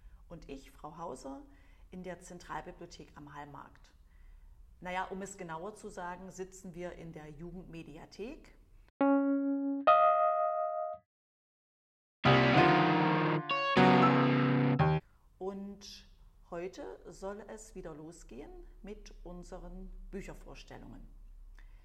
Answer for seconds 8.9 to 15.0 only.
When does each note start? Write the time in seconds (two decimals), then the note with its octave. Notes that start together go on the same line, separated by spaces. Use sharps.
9.01 C#4
9.87 D#5 F5 D#6
12.25 C2 A#2 G3
12.54 D3 D#3 F3 F4
13.51 C#5
13.77 C#3 F#3 B3
14.02 E6
14.79 D#2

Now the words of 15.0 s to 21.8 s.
und heute soll es wieder losgehen mit unseren Büchervorstellungen.